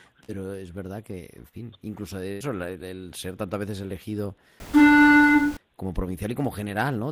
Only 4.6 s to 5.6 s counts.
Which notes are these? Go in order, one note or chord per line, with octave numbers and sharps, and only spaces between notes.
D4